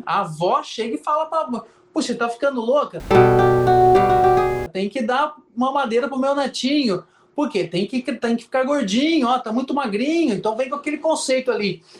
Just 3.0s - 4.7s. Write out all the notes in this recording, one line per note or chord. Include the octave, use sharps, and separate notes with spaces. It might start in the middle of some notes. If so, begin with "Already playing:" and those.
B2 G3 A4
G4
F#4
B2 G3 G4
F#4
G4
G#4